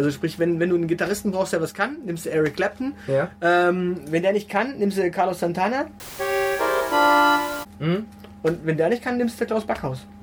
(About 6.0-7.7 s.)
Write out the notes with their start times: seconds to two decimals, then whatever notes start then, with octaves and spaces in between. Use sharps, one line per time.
6.20 G4 C#5
6.60 E4 G#4 A#4 C5 D5
6.91 D4 F4 B5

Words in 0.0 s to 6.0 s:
Also sprich, wenn, wenn du einen Gitarristen brauchst, der was kann, nimmst du Eric Clapton. Ja. Ähm, wenn der nicht kann, nimmst du Carlos Santana.